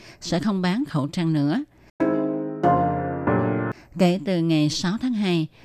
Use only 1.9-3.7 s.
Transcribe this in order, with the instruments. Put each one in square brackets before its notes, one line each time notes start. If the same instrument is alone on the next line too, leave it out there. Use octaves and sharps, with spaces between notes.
[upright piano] D#3 G#3 C4 [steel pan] E4
[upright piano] F2 C#3 F3 A#3 D4 [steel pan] F4
[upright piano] A#2 F#3 A3 D4 G4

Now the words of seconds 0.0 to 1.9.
sẽ không bán khẩu trang nữa.